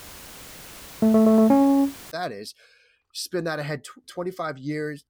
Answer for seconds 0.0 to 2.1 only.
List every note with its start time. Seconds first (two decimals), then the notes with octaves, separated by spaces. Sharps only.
1.02 A3
1.14 A3
1.26 A3
1.38 A3
1.50 C#4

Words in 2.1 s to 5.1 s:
that is, spin that ahead 25 years